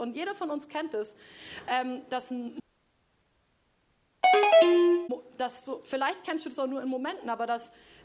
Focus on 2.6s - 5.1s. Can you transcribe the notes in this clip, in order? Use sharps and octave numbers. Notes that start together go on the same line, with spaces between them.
F#5
G#4
G#5
E5
F4